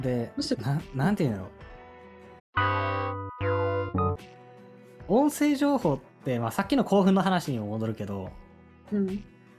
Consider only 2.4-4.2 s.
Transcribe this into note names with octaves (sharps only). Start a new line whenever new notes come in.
G2 C4 G4 B5 C#6 D#6 F#6
G2 F4 B4
F#2 D3 C#4 D#6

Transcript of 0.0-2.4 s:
でななんていうの